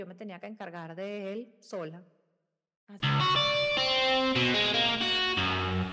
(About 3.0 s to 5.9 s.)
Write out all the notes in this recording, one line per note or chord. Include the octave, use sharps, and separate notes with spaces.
C#2
F#4
D5
C4
B2
G#3
A#3
F#4
F#2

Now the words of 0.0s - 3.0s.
yo me tenía que encargar de él sola, al